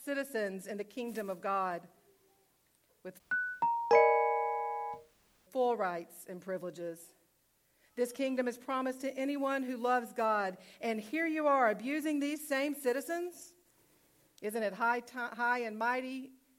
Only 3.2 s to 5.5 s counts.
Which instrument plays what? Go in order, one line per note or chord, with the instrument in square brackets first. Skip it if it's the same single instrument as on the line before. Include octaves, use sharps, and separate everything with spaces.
[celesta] F#6
A#5
[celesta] A#4 D5 D#5 [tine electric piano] G#5 B5 C#7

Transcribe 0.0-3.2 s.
citizens in the kingdom of God with